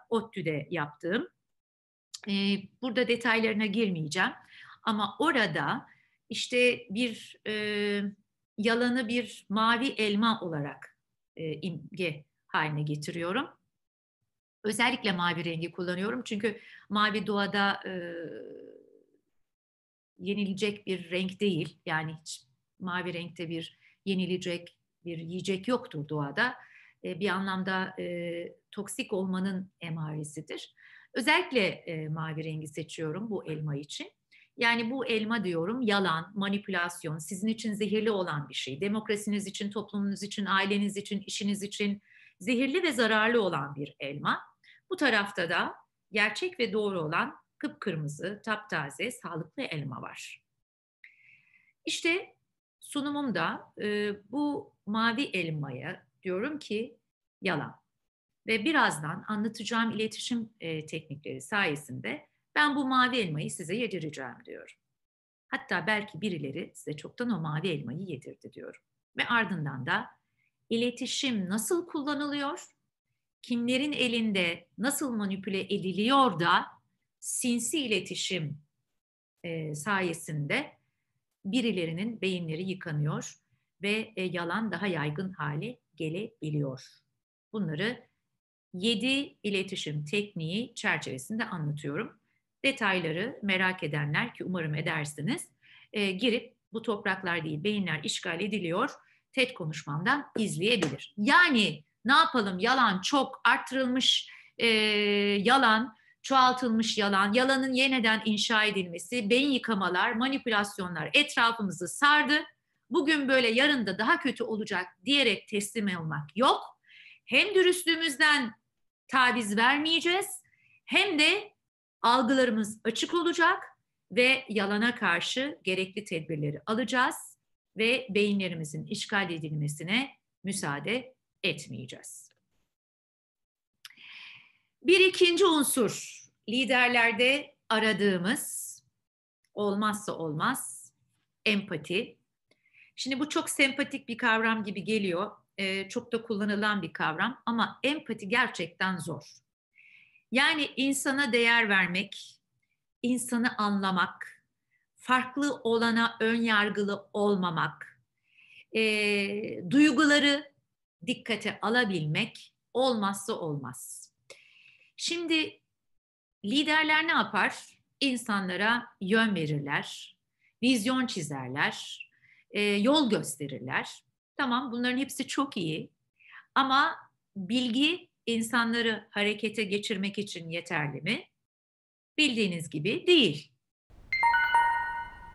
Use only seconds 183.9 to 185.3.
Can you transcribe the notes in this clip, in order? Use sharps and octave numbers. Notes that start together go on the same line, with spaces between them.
C7
A#5
F#6
F#6
A#5